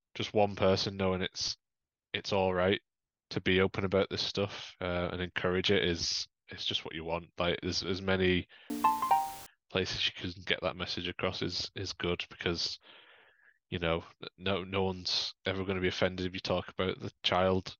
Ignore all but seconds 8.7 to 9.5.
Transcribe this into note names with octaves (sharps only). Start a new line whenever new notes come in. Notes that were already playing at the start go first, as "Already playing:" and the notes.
Already playing: A#3 D4 A4
A5 C6
C6
G5 A#5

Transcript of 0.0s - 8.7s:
just one person knowing it's it's all right to be open about this stuff uh, and encourage it is is just what you want. Like there's as many